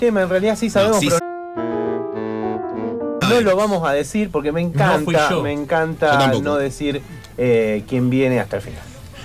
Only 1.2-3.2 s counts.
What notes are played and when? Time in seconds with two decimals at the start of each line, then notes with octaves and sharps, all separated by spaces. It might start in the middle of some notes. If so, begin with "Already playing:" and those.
Already playing: F4
1.57 A#2 E4
1.71 G#4
1.85 G4
2.14 A2
2.43 F#4
2.53 F4
2.62 E4
2.72 A2 B3
2.81 A#3
2.91 A#3
3.00 D4